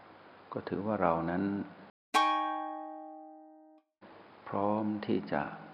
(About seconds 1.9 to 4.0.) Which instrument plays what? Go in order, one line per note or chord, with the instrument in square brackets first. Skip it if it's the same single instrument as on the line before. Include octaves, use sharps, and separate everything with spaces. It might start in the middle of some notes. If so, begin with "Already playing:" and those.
[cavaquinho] D#4 G5 G#5 C#6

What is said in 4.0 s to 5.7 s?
พร้อมที่จะ